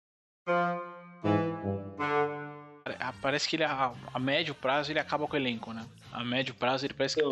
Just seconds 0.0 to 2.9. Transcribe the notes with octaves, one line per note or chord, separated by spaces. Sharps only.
F3
G#2 E3
G2
D3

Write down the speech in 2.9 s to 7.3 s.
parece que ele a, a, médio prazo ele acaba com o elenco, né? A médio prazo ele parece Então.